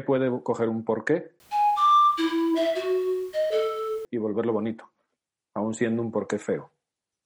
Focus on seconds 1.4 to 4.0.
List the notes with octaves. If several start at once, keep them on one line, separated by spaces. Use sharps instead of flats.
G#5
D6
E4
E5
F#4
D#5
A4